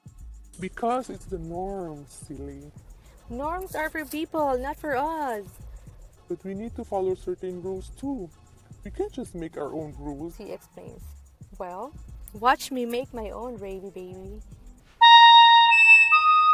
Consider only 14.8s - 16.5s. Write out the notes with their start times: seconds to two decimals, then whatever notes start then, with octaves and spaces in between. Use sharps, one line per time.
15.01 A#5
15.70 E7
16.12 D#6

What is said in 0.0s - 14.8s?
Because it's the norm, silly. Norms are for people, not for us. But we need to follow certain rules too. We can't just make our own rules. He explains. Well, watch me make my own ravy baby.